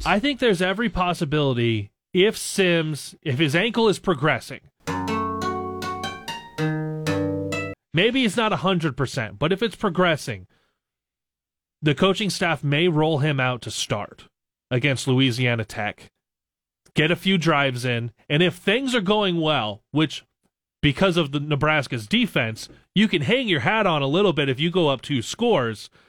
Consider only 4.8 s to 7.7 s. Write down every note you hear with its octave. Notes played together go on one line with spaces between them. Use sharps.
F#2
A3
F#4
F#4
G5
A#5
D#3
G2
E5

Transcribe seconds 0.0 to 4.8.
I think there's every possibility if Sims, if his ankle is progressing,